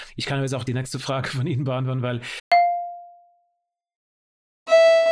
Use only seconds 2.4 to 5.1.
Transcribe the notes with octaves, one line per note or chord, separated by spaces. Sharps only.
F5
E5